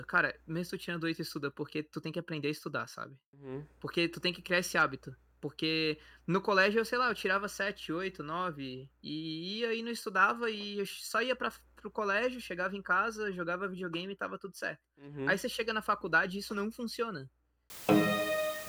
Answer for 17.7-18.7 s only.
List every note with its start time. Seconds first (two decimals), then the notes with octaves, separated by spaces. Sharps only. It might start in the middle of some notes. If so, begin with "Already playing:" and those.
17.89 G#2 D#5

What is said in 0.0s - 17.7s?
Cara, mesmo tu tirando oito estuda, porque tu tem que aprender a estudar, sabe? Uhum. Porque tu tem que criar esse hábito. Porque no colégio, eu sei lá, eu tirava 7, 8, 9 e ia e não estudava e eu só ia para pro colégio, chegava em casa, jogava videogame e tava tudo certo. Uhum. Aí você chega na faculdade e isso não funciona.